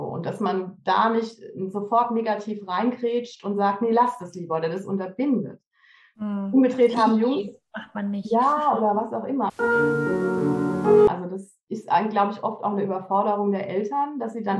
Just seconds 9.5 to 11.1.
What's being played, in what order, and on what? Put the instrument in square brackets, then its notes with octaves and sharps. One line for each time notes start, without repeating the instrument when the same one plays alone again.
[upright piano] A#3 [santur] A#4
[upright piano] D3
D3
F#3
A#3
D3
D3
F#3
[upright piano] A#3 [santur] G#4